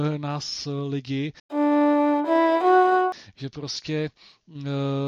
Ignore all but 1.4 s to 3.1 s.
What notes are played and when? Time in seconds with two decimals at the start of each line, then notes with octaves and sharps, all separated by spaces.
1.53 D4
2.27 E4
2.64 F#4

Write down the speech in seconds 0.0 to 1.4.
nás lidi,